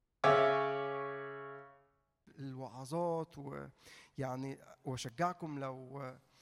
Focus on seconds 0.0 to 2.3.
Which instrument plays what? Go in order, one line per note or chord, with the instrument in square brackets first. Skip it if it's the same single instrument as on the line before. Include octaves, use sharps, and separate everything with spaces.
[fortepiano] C#3 C#5 E5 G#5 D6 E6